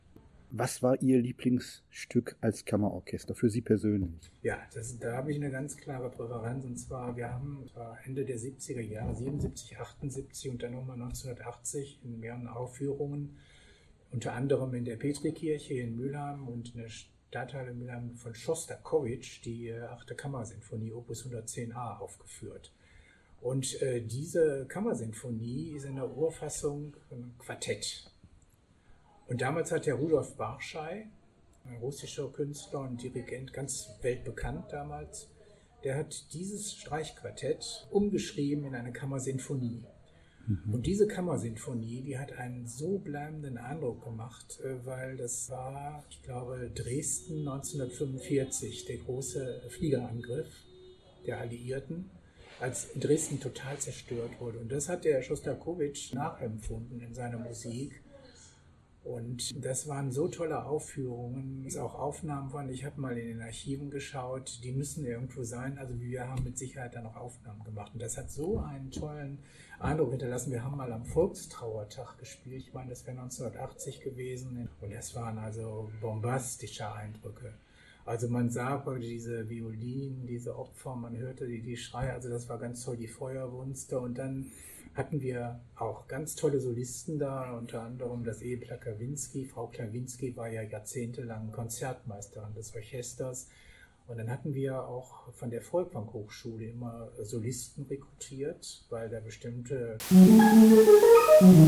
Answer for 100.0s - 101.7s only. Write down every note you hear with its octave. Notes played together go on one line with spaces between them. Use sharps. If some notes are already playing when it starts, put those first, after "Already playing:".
F#3
A3
G#5
A3
A4
G#4
A#4
D#6
D#5
F#3
D#3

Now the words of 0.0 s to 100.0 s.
Was war Ihr Lieblingsstück als Kammerorchester für Sie persönlich? Ja, das, da habe ich eine ganz klare Präferenz. Und zwar, wir haben Ende der 70er Jahre, 77, 78 und dann nochmal 1980 in mehreren Aufführungen, unter anderem in der Petrikirche in Mülheim und in der Stadthalle Mülheim von Schostakowitsch die äh, achte Kammersinfonie Opus 110a aufgeführt. Und äh, diese Kammersinfonie ist in der Urfassung ein Quartett. Und damals hat der Rudolf Barschei, ein russischer Künstler und Dirigent, ganz weltbekannt damals, der hat dieses Streichquartett umgeschrieben in eine Kammersinfonie. Mhm. Und diese Kammersinfonie, die hat einen so bleibenden Eindruck gemacht, äh, weil das war, ich glaube, Dresden 1945, der große Fliegerangriff der Alliierten als Dresden total zerstört wurde. Und das hat der Schostakowitsch nachempfunden in seiner Musik. Und das waren so tolle Aufführungen, es auch Aufnahmen waren. Ich habe mal in den Archiven geschaut, die müssen irgendwo sein. Also wir haben mit Sicherheit da noch Aufnahmen gemacht. Und das hat so einen tollen Eindruck hinterlassen. Wir haben mal am Volkstrauertag gespielt. Ich meine, das wäre 1980 gewesen. Und das waren also bombastische Eindrücke. Also man sah diese Violinen, diese Opfer, man hörte die, die Schreie, also das war ganz toll, die Feuerwunster. Und dann hatten wir auch ganz tolle Solisten da, unter anderem das Ehepaar Klawinski. Frau Klawinski war ja jahrzehntelang Konzertmeisterin des Orchesters. Und dann hatten wir auch von der Volkwang Hochschule immer Solisten rekrutiert, weil da bestimmte